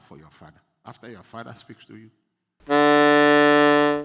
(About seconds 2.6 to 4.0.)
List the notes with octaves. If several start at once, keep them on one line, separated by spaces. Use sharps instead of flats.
D3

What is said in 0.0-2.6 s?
for your father. After your father speaks to you,